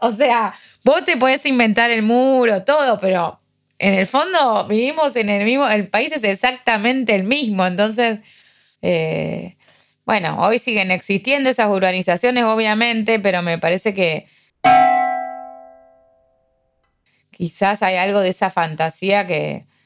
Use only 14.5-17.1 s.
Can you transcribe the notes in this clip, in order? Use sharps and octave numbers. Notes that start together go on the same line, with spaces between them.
C4 E5 F#5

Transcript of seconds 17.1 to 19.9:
quizás hay algo de esa fantasía que,